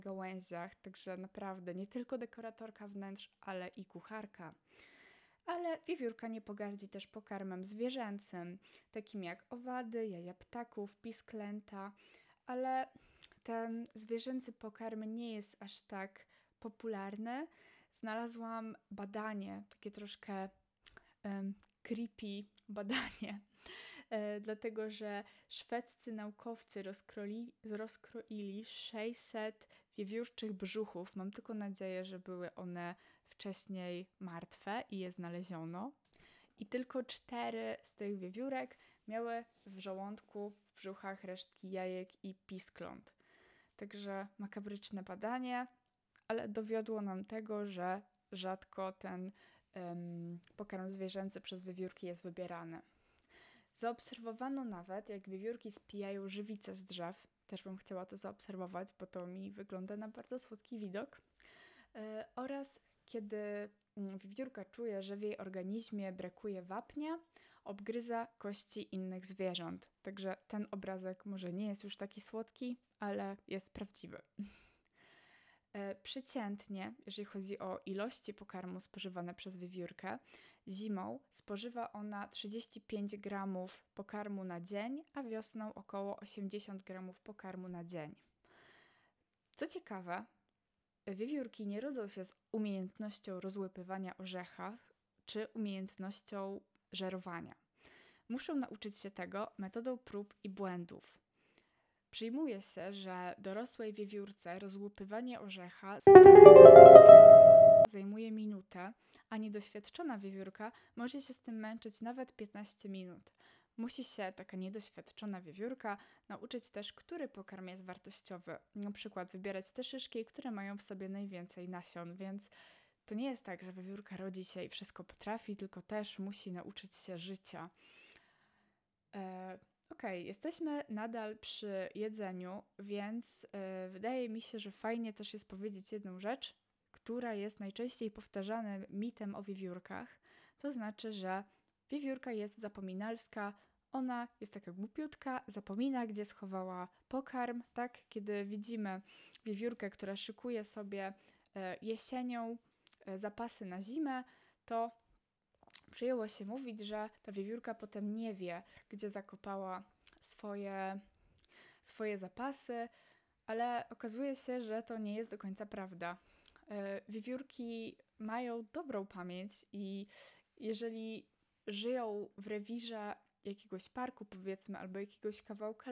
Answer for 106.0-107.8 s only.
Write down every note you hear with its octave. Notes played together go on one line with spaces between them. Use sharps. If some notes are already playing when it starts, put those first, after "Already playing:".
G4
F#4
G4
G#4
D5
C5
E5
F5
E5
D#5
E5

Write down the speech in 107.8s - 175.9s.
zajmuje minutę, a niedoświadczona wiewiórka może się z tym męczyć nawet 15 minut. Musi się taka niedoświadczona wiewiórka nauczyć też, który pokarm jest wartościowy. Na przykład wybierać te szyszki, które mają w sobie najwięcej nasion, więc to nie jest tak, że wiewiórka rodzi się i wszystko potrafi, tylko też musi nauczyć się życia. E, Okay, jesteśmy nadal przy jedzeniu, więc yy, wydaje mi się, że fajnie też jest powiedzieć jedną rzecz, która jest najczęściej powtarzanym mitem o wiewiórkach. To znaczy, że wiewiórka jest zapominalska, ona jest taka głupiutka, zapomina, gdzie schowała pokarm, tak? Kiedy widzimy wiewiórkę, która szykuje sobie yy, jesienią yy, zapasy na zimę, to przyjęło się mówić, że ta wiewiórka potem nie wie, gdzie zakopała swoje, swoje zapasy, ale okazuje się, że to nie jest do końca prawda. E, wiewiórki mają dobrą pamięć i jeżeli żyją w rewirze jakiegoś parku, powiedzmy, albo jakiegoś kawałka